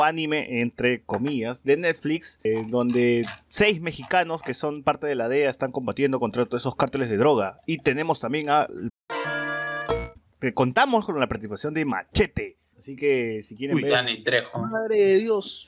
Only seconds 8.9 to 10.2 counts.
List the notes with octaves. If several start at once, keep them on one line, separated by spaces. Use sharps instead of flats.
D4 E4 F4 A#4 C5 B5
D3 A#3 E4 D5 G#6
A#1 A#4 E5 C#7